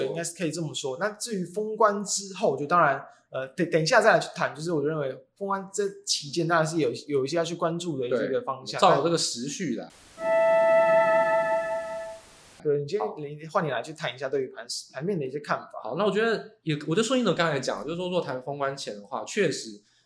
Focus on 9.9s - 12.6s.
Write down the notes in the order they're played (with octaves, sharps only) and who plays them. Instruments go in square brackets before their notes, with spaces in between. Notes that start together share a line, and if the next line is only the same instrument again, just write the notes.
[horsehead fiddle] E5 A5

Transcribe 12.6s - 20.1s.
对，你今天你换你来去谈一下对于盘盘面的一些看法。好，那我觉得也，我就顺应着刚才讲，就是说，如果谈封关前的话，确实，